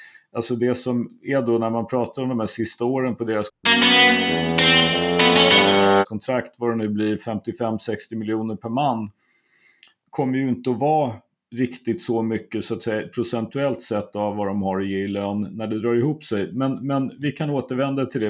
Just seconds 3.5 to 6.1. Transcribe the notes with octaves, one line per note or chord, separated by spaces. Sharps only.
F#2 A#3
B3
E2
C4
F2
B3
C#4
G2 B3